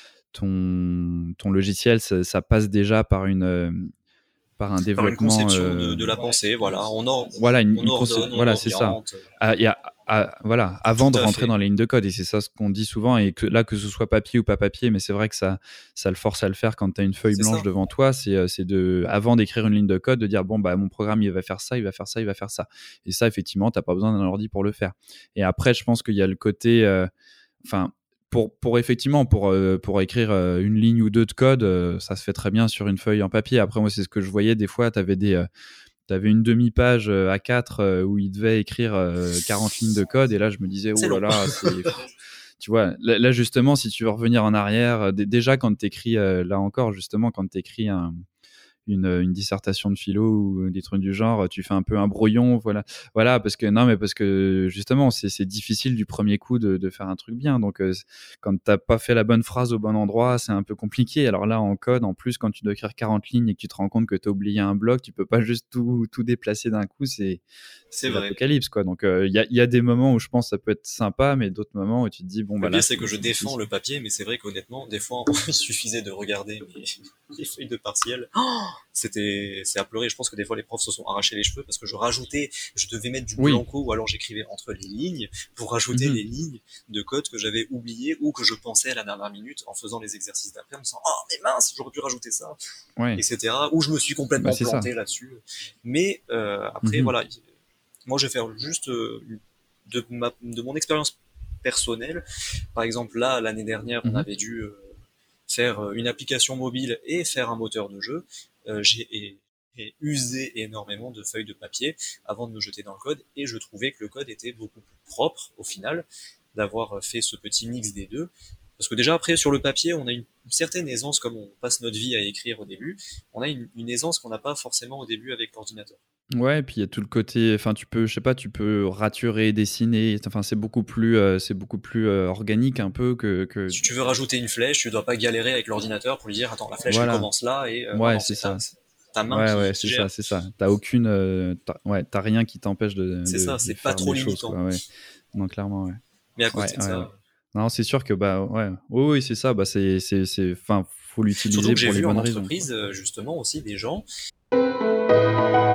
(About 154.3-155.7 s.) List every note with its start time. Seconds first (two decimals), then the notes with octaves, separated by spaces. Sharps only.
154.52 C4 B4
154.81 A3
155.09 A2 B4 D#5
155.38 A2
155.54 F#5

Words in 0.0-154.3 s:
ton, ton logiciel, ça, ça, passe déjà par une, par un développement par une conception de, de, la pensée voilà. On voilà une, on ordonne, voilà c'est ça. ah, il y a ah, voilà avant de rentrer dans les lignes de code et c'est ça ce qu'on dit souvent et que là que ce soit papier ou pas papier mais c'est vrai que ça ça le force à le faire quand tu as une feuille blanche devant toi c'est euh, c'est de avant d'écrire une ligne de code de dire bon bah mon programme il va faire ça il va faire ça il va faire ça. Et ça effectivement t'as pas besoin d'un ordi pour le faire. Et après je pense qu'il y a le côté euh, enfin pour, pour effectivement pour euh, pour écrire euh, une ligne ou deux de code, euh, ça se fait très bien sur une feuille en papier. Après moi c'est ce que je voyais des fois, tu avais des T'avais une demi-page à 4 où il devait écrire 40 lignes de code. Et là je me disais oh là là, tu vois, là, justement si tu veux revenir en arrière, déjà quand t'écris là encore justement quand t'écris un une, une, dissertation de philo ou des trucs du genre, tu fais un peu un brouillon, voilà, voilà, parce que non, mais parce que justement, c'est difficile du premier coup de, de, faire un truc bien. Donc, euh, quand t'as pas fait la bonne phrase au bon endroit, c'est un peu compliqué. Alors là, en code, en plus, quand tu dois écrire 40 lignes et que tu te rends compte que t'as oublié un bloc, tu peux pas juste tout, tout déplacer d'un coup. C'est c'est l'apocalypse, quoi. Donc, il euh, y, a, y, a, des moments où je pense que ça peut être sympa, mais d'autres moments où tu te dis bon, bah là, c'est que je défends le papier, mais c'est vrai qu'honnêtement, des fois, il suffisait de regarder les feuilles de partiel. Oh c'était c'est à pleurer. Je pense que des fois les profs se sont arrachés les cheveux parce que je rajoutais, je devais mettre du blanco ou alors j'écrivais entre les lignes pour rajouter mhm. les lignes de code que j'avais oublié ou que je pensais à la dernière minute en faisant les exercices d'après en me disant oh mais mince j'aurais pu rajouter ça, etc. Ou je me suis complètement planté là-dessus. Mais euh, après mhm. voilà, moi je vais faire juste euh, de ma de mon expérience personnelle. Par exemple là l'année dernière on mhm. avait dû euh, faire une application mobile et faire un moteur de jeu. J'ai usé énormément de feuilles de papier avant de me jeter dans le code et je trouvais que le code était beaucoup plus propre au final d'avoir fait ce petit mix des deux. Parce que déjà après sur le papier on a une, certaine aisance comme on passe notre vie à écrire au début, on a une, une aisance qu'on n'a pas forcément au début avec l'ordinateur. Ouais, et puis il y a tout le côté, enfin tu peux, je sais pas, tu peux raturer, dessiner, enfin c'est beaucoup plus, euh, c'est beaucoup plus euh, organique un peu que, que. Si tu veux rajouter une flèche, tu dois pas galérer avec l'ordinateur pour lui dire attends la flèche elle commence là et. Euh, ouais, c'est ça. Ta, main. Ouais, ouais, c'est ça, c'est ça. T'as aucune, ouais, t'as rien qui t'empêche de. C'est ça, c'est pas trop limitant. ouais. Non, clairement, ouais. Mais à côté de ça. Non, c'est sûr que bah ouais, oui, oui, c'est ça. Bah c'est c'est c'est, enfin, faut l'utiliser pour les bonnes raisons. justement aussi des gens